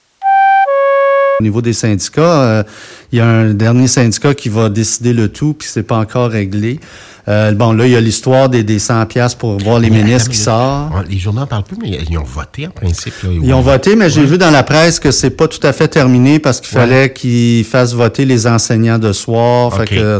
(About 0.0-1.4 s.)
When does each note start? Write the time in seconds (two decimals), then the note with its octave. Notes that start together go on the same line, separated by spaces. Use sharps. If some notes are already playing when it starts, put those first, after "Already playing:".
0.24 G5
0.67 C#5